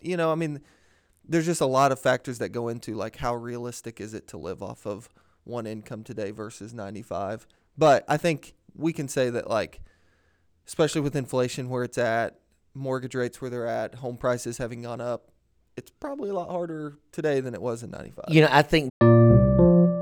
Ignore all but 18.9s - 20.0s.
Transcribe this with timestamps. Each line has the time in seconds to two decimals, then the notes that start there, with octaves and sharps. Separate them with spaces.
19.01 A#2 D5
19.30 C2
19.59 F3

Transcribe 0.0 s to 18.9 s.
You know, I mean there's just a lot of factors that go into like how realistic is it to live off of one income today versus 95 but i think we can say that like especially with inflation where it's at mortgage rates where they're at home prices having gone up it's probably a lot harder today than it was in 95 You know, I think